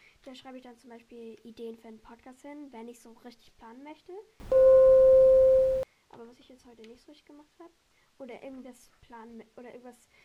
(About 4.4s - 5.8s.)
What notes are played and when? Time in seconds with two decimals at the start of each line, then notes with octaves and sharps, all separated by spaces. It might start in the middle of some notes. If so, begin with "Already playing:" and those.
4.52 C5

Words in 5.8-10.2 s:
Aber was ich jetzt heute nicht so richtig gemacht habe oder irgendwas planen oder irgendwas